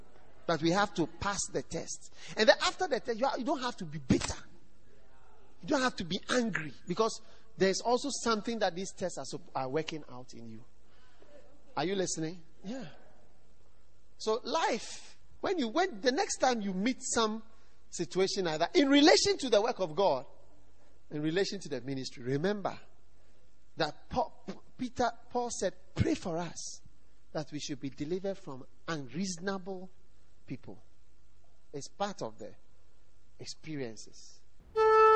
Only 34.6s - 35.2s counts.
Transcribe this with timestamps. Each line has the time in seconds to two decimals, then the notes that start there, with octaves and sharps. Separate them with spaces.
34.75 A4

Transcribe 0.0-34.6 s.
But we have to pass the test. And then after the test, you, are, you don't have to be bitter. You don't have to be angry because there's also something that these tests are, are working out in you. Are you listening? Yeah. So life, when you when the next time you meet some situation like that, in relation to the work of God, in relation to the ministry, remember that Paul, Peter Paul said, "Pray for us that we should be delivered from unreasonable people." It's part of the experiences